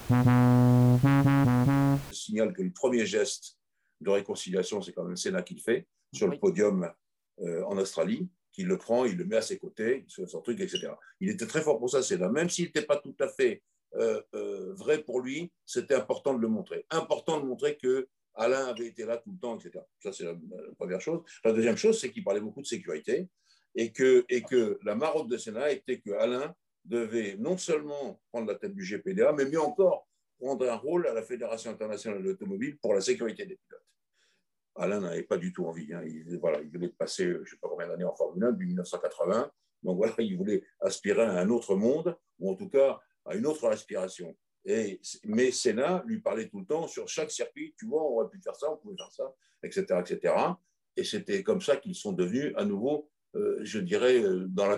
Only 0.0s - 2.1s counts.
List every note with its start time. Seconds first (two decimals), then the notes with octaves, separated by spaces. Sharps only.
0.10 B2
0.25 B2
1.03 C#3
1.24 C#3
1.44 B2
1.66 C#3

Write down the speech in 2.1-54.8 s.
signale que le premier geste de réconciliation, c'est quand même Sénat qui le fait, sur le podium euh, en Australie, qu'il le prend, il le met à ses côtés, sur son truc, etc. Il était très fort pour ça, Sénat. Même s'il n'était pas tout à fait euh, euh, vrai pour lui, c'était important de le montrer. Important de montrer que Alain avait été là tout le temps, etc. Ça, c'est la, première chose. La deuxième chose, c'est qu'il parlait beaucoup de sécurité et que, la marotte de Sénat était que Alain devait non seulement prendre la tête du GPDA, mais mieux encore, prendre un rôle à la Fédération internationale de l'automobile pour la sécurité des pilotes. Alain n'avait pas du tout envie. Hein. Il, voilà, il voulait passer, je ne sais pas combien d'années en Formule 1, depuis 1980. Donc voilà, il voulait aspirer à un autre monde, ou en tout cas à une autre aspiration. Et, mais Sénat lui parlait tout le temps sur chaque circuit, tu vois, on aurait pu faire ça, on pouvait faire ça, etc. etc. Et c'était comme ça qu'ils sont devenus à nouveau, euh, je dirais, euh, dans la